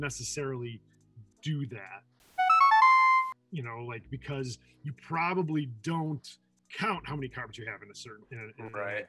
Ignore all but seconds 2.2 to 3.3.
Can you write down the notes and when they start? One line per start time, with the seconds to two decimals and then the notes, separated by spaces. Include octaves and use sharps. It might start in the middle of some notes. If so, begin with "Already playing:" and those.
2.39 F#5
2.50 E6
2.60 C#6
2.71 A5
2.82 C6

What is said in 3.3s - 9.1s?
you know, like because you probably don't count how many carbs you have in a certain in a, in Right.